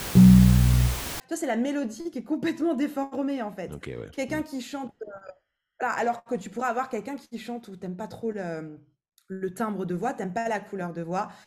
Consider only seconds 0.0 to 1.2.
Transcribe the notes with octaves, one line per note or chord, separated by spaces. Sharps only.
B1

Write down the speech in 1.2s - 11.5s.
Ça, c'est la mélodie qui est complètement déformée, en fait. Quelqu'un qui chante... Euh, alors que tu pourrais avoir quelqu'un qui chante où t'aimes pas trop le le timbre de voix, t'aimes pas la couleur de voix,